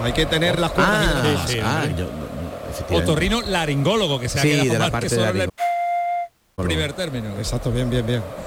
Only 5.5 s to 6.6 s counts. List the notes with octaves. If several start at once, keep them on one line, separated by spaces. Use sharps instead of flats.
F5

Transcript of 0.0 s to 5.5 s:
Hay que tener las cuerdas. Ah, ah, yo-. Otorrino laringólogo, que se ha Sí, quedado de la más parte que de solo en